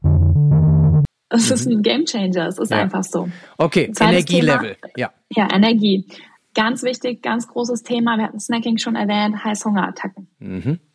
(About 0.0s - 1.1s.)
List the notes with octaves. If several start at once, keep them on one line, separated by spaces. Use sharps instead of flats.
F2 D3
D3
D3
F2 D#3
F2
D3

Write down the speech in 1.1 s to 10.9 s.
das mhm. ist ein Gamechanger. Es ist ja. einfach so. Okay, Energielevel, ja. Ja, Energie. Ganz wichtig, ganz großes Thema. Wir hatten Snacking schon erwähnt, Heißhungerattacken. Mhm.